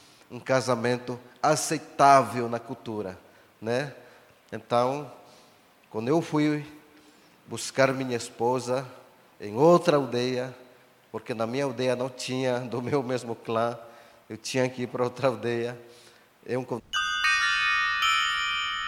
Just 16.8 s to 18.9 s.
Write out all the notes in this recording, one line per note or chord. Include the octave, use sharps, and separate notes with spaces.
D#6 F#6 G6 F#7
D6 D#6 G6 A#6 C#7 D#7
F6 A6 A#6
D#6 E6 D7 F#7 G7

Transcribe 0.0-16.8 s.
um casamento aceitável na cultura, né? Então, quando eu fui buscar minha esposa em outra aldeia, porque na minha aldeia não tinha do meu mesmo clã, eu tinha que ir para outra aldeia. Eu